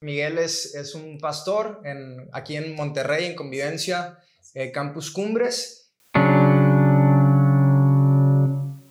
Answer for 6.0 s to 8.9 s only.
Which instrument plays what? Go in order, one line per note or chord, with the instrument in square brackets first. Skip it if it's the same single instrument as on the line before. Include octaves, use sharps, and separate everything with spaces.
[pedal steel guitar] C#3 F#3 D4